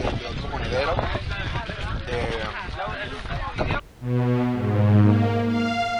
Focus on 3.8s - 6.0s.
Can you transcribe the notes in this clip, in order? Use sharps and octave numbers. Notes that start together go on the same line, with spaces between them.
B2
G#2
A#3
F5